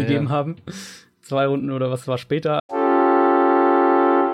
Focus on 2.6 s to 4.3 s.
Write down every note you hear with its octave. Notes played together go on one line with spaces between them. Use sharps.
C#4 F4 G4 A4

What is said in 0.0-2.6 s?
gegeben ja. haben. Zwei Runden oder was war später,